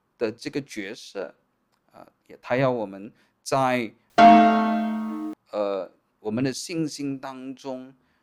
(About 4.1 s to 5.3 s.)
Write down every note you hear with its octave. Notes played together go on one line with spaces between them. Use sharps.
A3 D#4 F5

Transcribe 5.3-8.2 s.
呃我们的信心当中，